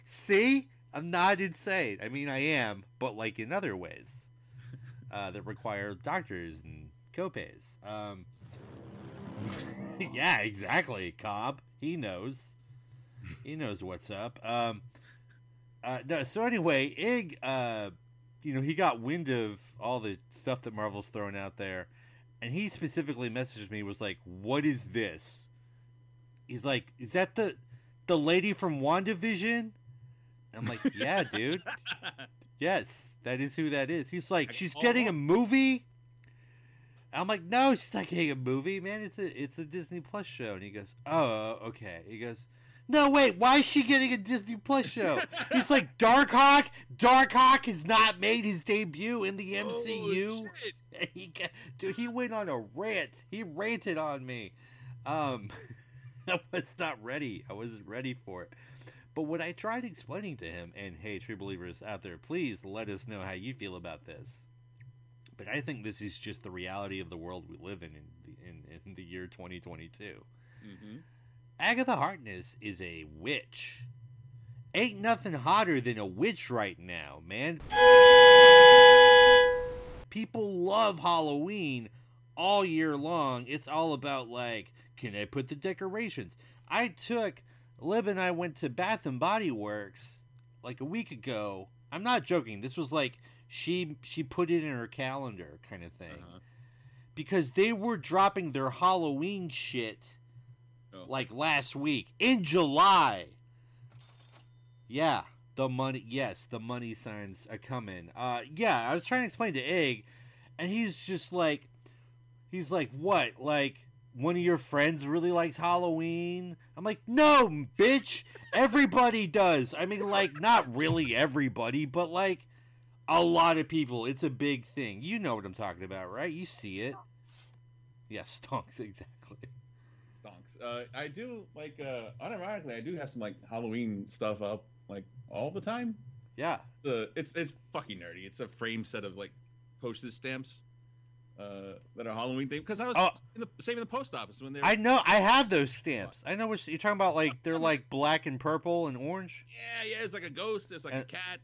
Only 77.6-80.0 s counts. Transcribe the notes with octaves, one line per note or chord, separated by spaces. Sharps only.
B4 G#5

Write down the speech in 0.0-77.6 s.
See, I'm not insane. I mean, I am, but like in other ways uh, that require doctors and copays. Um, yeah, exactly. Cobb, he knows. He knows what's up. Um, uh, no, so anyway, Ig, uh, you know, he got wind of all the stuff that Marvel's throwing out there, and he specifically messaged me was like, "What is this?" He's like, "Is that the the lady from WandaVision?" And I'm like, "Yeah, dude. yes, that is who that is." He's like, "She's getting a movie." I'm like, "No, she's not getting a movie, man. It's a it's a Disney Plus show." And he goes, "Oh, okay." He goes, "No, wait. Why is she getting a Disney Plus show?" He's like, "Darkhawk. Darkhawk has not made his debut in the MCU." Oh, he got, dude, he went on a rant. He ranted on me. Um, I was not ready. I wasn't ready for it. But what I tried explaining to him, and hey, true believers out there, please let us know how you feel about this. But I think this is just the reality of the world we live in in the, in, in the year 2022. Mhm. Agatha Harkness is a witch. Ain't nothing hotter than a witch right now, man.